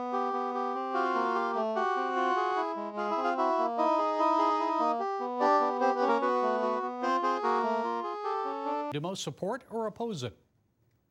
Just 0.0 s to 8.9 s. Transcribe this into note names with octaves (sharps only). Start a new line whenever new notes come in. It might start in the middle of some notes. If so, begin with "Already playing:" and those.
Already playing: B3
G4
B3
G4
C4
F4 F#4 F5
A#3
G4
A3
F#4 G4 F#5
C4
F4
G#4
E4
G#3
F4 G#4 F5
E4 E5
C4
F4 F5
E4 F#4 E5
A#3
D#4 E4 D#5
G#4
E4
G#4
E4
A#3
G4
B3
D4 G4 D5
B3
C4 G4 C5
B3 B4
C#4
A#3 A#4
B3 F#4 B4
A3
F#4
B3
C4 F4 C5
C4 G#4 C5
A#3 F#4 A#4
A3
F4
G#4
G4 A4
C#4
D4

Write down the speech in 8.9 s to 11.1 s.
Do most support or oppose it?